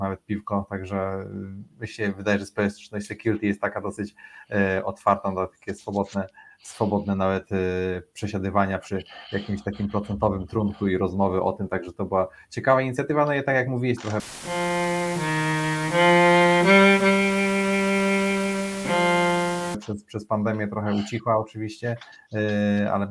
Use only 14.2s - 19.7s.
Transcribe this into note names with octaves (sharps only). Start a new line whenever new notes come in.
F3
D#3
F3
G3
G3
F3